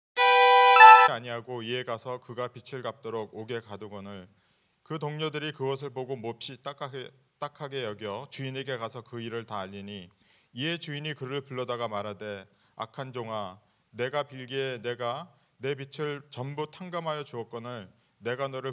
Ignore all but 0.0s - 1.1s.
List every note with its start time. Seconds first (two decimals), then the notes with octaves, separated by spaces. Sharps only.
0.17 B4 G5
0.76 A5 E6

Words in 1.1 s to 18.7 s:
아니하고 이에 가서 그가 빚을 갚도록 옥에 가두거늘 그 동료들이 그것을 보고 몹시 딱하게, 딱하게 여겨 주인에게 가서 그 일을 다 알리니 이에 주인이 그를 불러다가 말하되 악한 종아 내가 빌기에 내가 내 빚을 전부 탕감하여 주었거늘 내가 너를